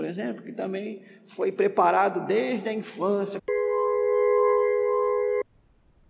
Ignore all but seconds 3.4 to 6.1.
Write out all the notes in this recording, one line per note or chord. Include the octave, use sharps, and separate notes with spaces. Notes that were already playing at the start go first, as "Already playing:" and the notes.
G#4 B4 C6